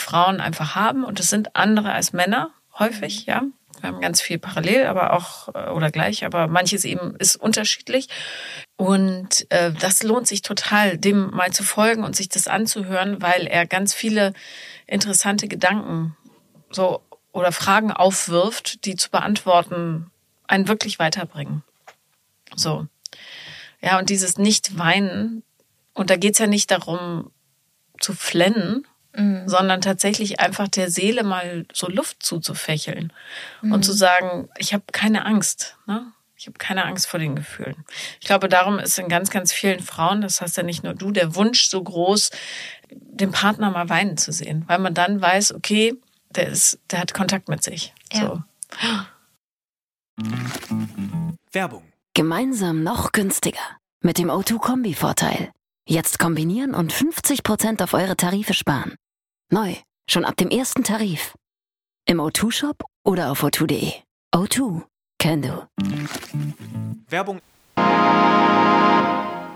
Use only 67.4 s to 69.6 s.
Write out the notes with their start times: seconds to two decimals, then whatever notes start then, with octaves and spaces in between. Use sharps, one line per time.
67.77 F3 G#3 A#3 C4 D#4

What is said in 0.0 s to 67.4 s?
Frauen einfach haben. Und es sind andere als Männer, häufig, ja. Wir haben ganz viel parallel, aber auch äh, oder gleich, aber manches eben ist unterschiedlich. Und äh, das lohnt sich total, dem mal zu folgen und sich das anzuhören, weil er ganz viele interessante Gedanken so oder Fragen aufwirft, die zu beantworten einen wirklich weiterbringen. So. Ja, und dieses Nicht-Weinen, und da geht's ja nicht darum zu flennen, Mhm. sondern tatsächlich einfach der Seele mal so Luft zuzufächeln und zu sagen, ich habe keine Angst. Ne? Ich habe keine Angst vor den Gefühlen. Ich glaube, darum ist in ganz, ganz vielen Frauen, das hast ja nicht nur du, der Wunsch so groß, den Partner mal weinen zu sehen, weil man dann weiß, okay, der ist, der hat Kontakt mit sich. Ja. So. Werbung. Gemeinsam noch günstiger. Mit dem O2-Kombi-Vorteil. Jetzt kombinieren und 50% auf eure Tarife sparen. Neu, schon ab dem ersten Tarif. Im O2-Shop oder auf o2.de. O2, can do. Werbung